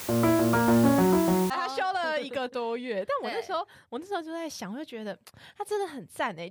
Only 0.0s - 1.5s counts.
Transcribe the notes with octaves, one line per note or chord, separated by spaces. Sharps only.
A#2
E4
A#2
A#3
A#2
C#4
F#3
E4
F#3